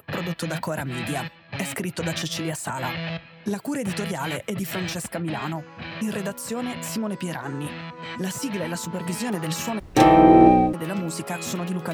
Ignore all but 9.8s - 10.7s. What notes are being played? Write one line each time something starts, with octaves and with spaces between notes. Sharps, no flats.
B1 D3 E3 D#4 C5 D#5 G5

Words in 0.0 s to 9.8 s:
prodotto da Cora Media. È scritto da Cecilia Sala. La cura editoriale è di Francesca Milano. In redazione Simone Pieranni. La sigla e la supervisione del suono